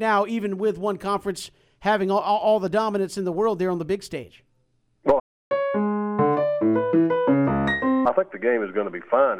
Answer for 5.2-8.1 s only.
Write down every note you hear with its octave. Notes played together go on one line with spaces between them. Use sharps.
C#5
G#3
D3
D5
A2
B4
E3
B4
C#3
C#2
A#6
C4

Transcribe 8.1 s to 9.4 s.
I think the game is going to be fine